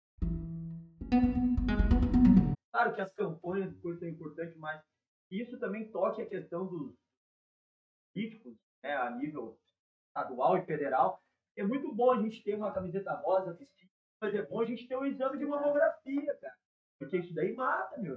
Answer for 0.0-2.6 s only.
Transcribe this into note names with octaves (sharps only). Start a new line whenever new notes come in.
E3
C#4
B3
C#4
B3
B3
G#3
G#3
B3
C#4
B3
F#3
D3